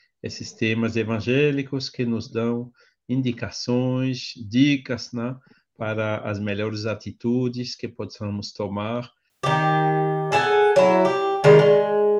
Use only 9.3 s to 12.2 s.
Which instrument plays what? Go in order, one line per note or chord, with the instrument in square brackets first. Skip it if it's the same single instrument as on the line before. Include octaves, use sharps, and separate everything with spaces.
[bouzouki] D#3 G4
G#4 A4 F#5 G#5
F#3 E4
G4
D#3 G3 G#3 F4
G#3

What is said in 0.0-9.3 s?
esses temas evangélicos que nos dão indicações, dicas né, para as melhores atitudes que possamos tomar